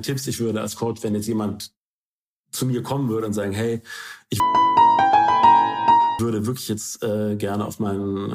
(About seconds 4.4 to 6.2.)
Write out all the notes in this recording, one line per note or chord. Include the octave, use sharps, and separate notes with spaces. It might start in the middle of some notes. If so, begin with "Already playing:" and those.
Already playing: B5
B5
A#5
G5
G#5
B5
A#5
A#5